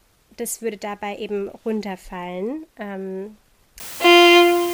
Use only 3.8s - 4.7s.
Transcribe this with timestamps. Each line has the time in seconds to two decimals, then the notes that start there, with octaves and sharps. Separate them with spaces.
4.02 F4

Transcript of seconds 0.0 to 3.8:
das würde dabei eben runterfallen. Ähm,